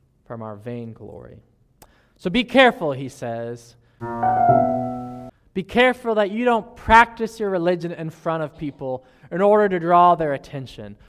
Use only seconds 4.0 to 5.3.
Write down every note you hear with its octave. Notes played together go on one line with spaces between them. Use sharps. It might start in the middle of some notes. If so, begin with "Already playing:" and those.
Already playing: A#2
F#5
F5
B2 E5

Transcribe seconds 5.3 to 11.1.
Be careful that you don't practice your religion in front of people in order to draw their attention,